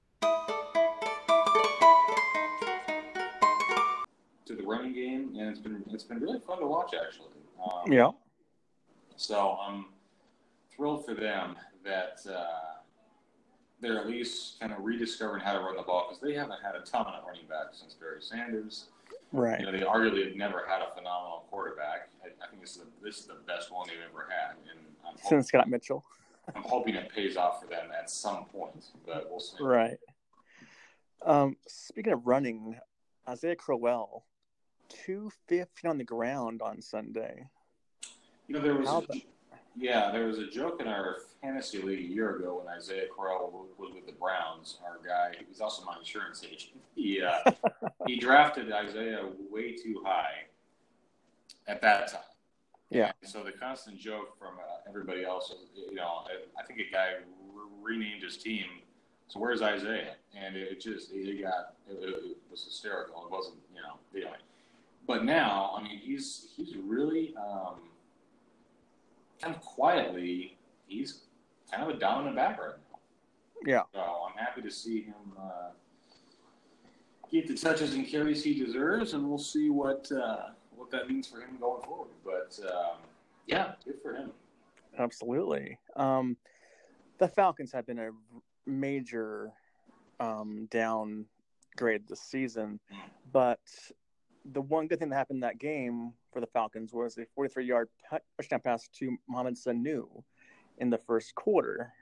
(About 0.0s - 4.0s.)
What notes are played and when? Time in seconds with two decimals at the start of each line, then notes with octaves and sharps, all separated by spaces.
0.22 E4 D#6
0.48 A4 D5
0.75 E4
1.02 A4 D5
1.28 E4 D6
1.46 D6
1.55 A4 D5
1.64 C#6
1.81 E4 B5
2.08 A4 D5
2.17 C6
2.35 D#4
2.62 A#4
2.67 F#4
2.88 D#4
3.15 F#4 A#4
3.41 D#4 C6
3.60 C#6
3.69 F#4 A#4
3.77 D6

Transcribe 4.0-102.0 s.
to the running game, and it's been it's been really fun to watch actually. Um, Yeah. So I'm thrilled for them that uh, they're at least kind of rediscovering how to run the ball because they haven't had a ton of running backs since Barry Sanders. Right. You know, they arguably have never had a phenomenal quarterback. I, I think this is the, this is the best one they've ever had, and I'm hoping, Since Scott Mitchell. I'm hoping it pays off for them at some point. But we'll see. Right. Um, speaking of running, Isaiah Crowell, 250 on the ground on Sunday. You know, there was a, yeah, there was a joke in our fantasy league a year ago when Isaiah Crowell was with the Browns. Our guy, he's also my insurance agent. He uh, he drafted Isaiah way too high at that time. Yeah. So the constant joke from uh, everybody else, you know, I, I think a guy re- renamed his team. So where's Isaiah? And it just it got it, it was hysterical. It wasn't, you know, anyway. But now, I mean, he's he's really um, kind of quietly, he's kind of a dominant back right now. Yeah. So I'm happy to see him uh, get the touches and carries he deserves, and we'll see what uh, what that means for him going forward. But um, yeah, good for him. Absolutely. Um, the Falcons have been a major um, downgrade this season, but the one good thing that happened in that game for the Falcons was a 43-yard touchdown pass to Mohamed Sanu in the first quarter.